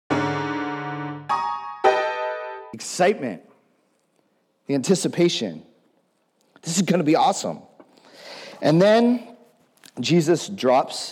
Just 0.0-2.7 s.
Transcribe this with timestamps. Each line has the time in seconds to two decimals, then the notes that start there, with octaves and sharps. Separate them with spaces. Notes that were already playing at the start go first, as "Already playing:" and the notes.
0.10 G#2 D3 C#4 G#4
1.29 G#5 A#5 C#6 D#6
1.84 G4 A4 B4 D#5 G5 A5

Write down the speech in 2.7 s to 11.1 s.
excitement, the anticipation. This is going to be awesome. And then Jesus drops